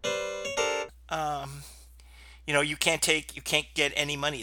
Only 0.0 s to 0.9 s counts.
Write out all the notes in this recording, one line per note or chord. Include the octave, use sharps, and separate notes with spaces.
G3 B4 C5
C#5
D4 G4 A4 A#4 C5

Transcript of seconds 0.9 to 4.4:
um, you know you can't take you can't get any money.